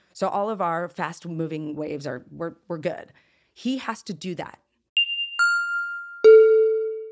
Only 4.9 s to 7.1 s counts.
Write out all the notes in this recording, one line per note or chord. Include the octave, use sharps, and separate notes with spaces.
F7
F6
A4